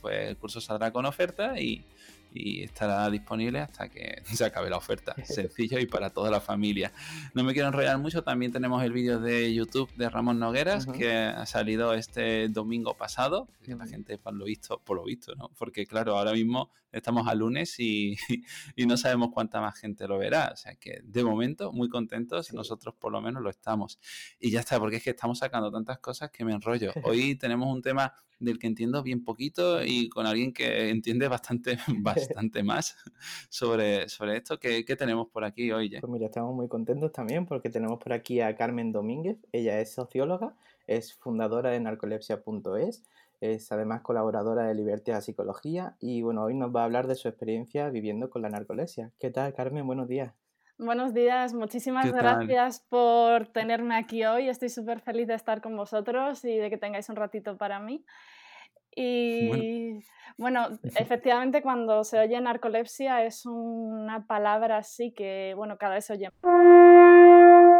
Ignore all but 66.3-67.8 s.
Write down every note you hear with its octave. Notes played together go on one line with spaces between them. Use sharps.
F4